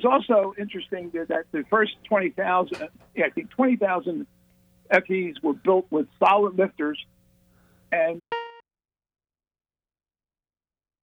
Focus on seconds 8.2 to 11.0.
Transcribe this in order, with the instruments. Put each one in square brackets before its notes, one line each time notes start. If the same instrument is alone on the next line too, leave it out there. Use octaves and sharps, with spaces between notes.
[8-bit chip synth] A#4 A#5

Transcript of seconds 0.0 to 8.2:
also interesting that, that the first twenty thousand, yeah, I think twenty thousand FEs were built with solid lifters, and